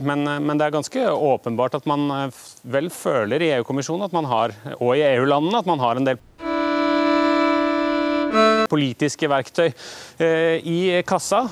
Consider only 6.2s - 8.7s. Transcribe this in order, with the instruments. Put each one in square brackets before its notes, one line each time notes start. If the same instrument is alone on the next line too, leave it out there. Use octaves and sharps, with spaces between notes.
[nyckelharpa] D4 E4
A3 E5